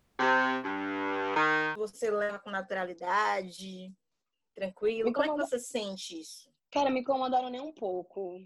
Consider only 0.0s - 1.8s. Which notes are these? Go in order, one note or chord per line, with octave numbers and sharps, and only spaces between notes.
C3
G2
D#3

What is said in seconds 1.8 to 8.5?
Você leva com naturalidade? Tranquilo? Como é que você sente isso? Cara, me incomodaram nem um pouco.